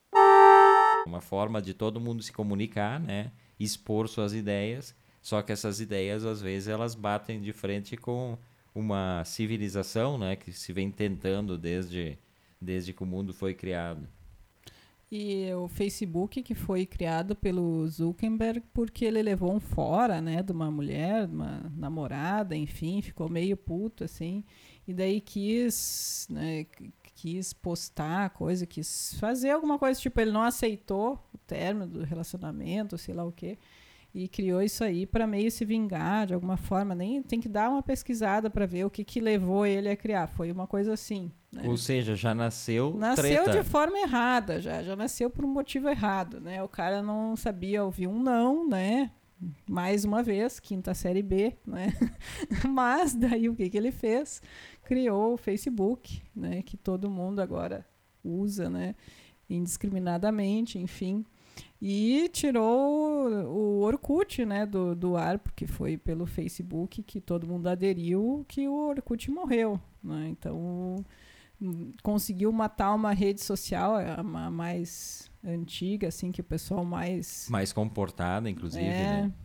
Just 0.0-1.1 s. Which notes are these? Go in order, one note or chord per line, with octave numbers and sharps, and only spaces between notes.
G4 A4 A#5